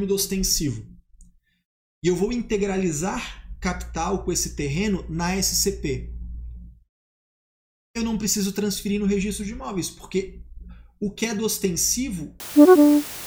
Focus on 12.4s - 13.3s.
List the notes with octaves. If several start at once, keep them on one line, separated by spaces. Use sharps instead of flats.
D4
F#4
D4